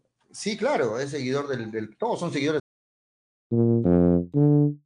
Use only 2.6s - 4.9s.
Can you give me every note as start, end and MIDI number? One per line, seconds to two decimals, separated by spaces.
3.52 3.79 46
3.85 4.17 41
4.35 4.66 50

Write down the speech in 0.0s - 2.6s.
Sí, claro, es seguidor del, Todos son seguidores